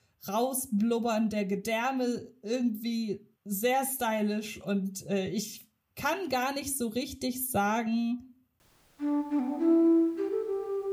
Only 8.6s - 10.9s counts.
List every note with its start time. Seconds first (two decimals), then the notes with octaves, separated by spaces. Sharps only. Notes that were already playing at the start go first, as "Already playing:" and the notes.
9.00 D4
9.30 D4
9.39 B3
9.49 D4
9.59 E4
10.17 G4
10.31 A4
10.46 G4